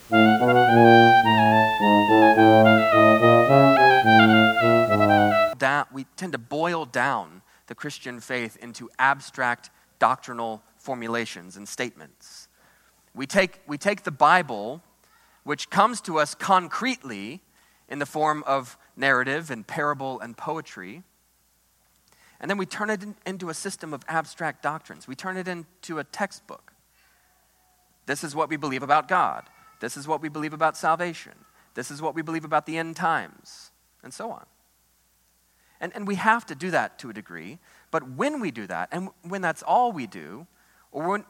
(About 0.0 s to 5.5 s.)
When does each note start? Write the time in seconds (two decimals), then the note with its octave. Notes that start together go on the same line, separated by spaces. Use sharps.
0.12 A2 F5
0.26 F#5
0.40 B2 F#5
0.47 F5
0.54 F#5
0.68 A#2 G5
0.77 G#5
0.84 G5
1.24 A2 A#5
1.38 G#5
1.52 A5
1.80 G#2 A#5
2.09 A2 A5
2.22 G#5
2.36 A2 G5
2.64 F5
2.78 E5
2.92 A2 D#5
3.21 A#2 D#5
3.49 C#3 E5
3.77 C3 G#5
3.90 G5
4.04 A2 G5
4.19 F5
4.28 F#5
4.33 F5
4.55 F5
4.61 A#2 E5
4.88 G#2 E5
4.99 E5
5.08 G5
5.18 F#5
5.31 E5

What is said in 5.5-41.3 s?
down we tend to boil down the Christian faith into abstract doctrinal formulations and statements. We take, we take the Bible, which comes to us concretely in the form of narrative and parable and poetry, and then we turn it in, into a system of abstract doctrines. We turn it into a textbook. This is what we believe about God. This is what we believe about salvation. This is what we believe about the end times, and so on. And, and we have to do that to a degree, but when we do that, and when that's all we do, or when,